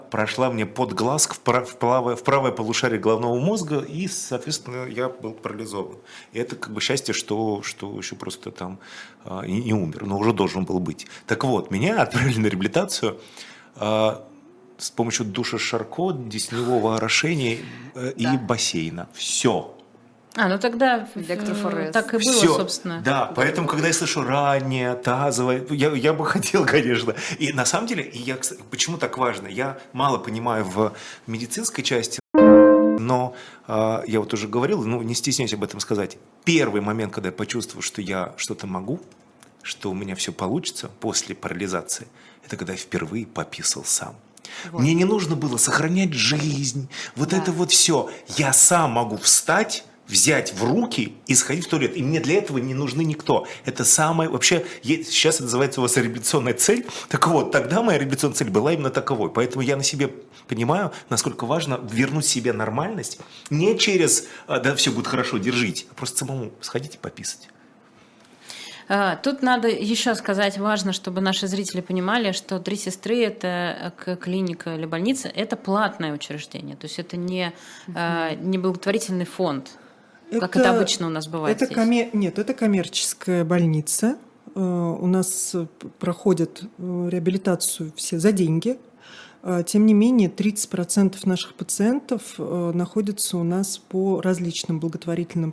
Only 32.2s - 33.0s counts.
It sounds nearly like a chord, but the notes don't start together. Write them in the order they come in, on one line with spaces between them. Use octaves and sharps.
D#4 C5 A3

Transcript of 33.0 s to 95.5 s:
но э, я вот уже говорил, ну не стесняюсь об этом сказать. Первый момент, когда я почувствовал, что я что-то могу, что у меня все получится после парализации, это когда я впервые пописал сам. Вот. Мне не нужно было сохранять жизнь, вот да. это вот все. Я сам могу встать взять в руки и сходить в туалет. И мне для этого не нужны никто. Это самое... Вообще, сейчас это называется у вас реабилитационная цель. Так вот, тогда моя реабилитационная цель была именно таковой. Поэтому я на себе понимаю, насколько важно вернуть себе нормальность. Не через «А, «да, все будет хорошо, держите», а просто самому сходить и пописать. А, тут надо еще сказать, важно, чтобы наши зрители понимали, что «Три сестры»– это клиника или больница, это платное учреждение, то есть это не, угу. не благотворительный фонд. Это, как это обычно у нас бывает это здесь? Коммер... Нет, это коммерческая больница. Э, у нас проходят э, реабилитацию все за деньги. Э, тем не менее, 30% наших пациентов находятся у нас по различным благотворительным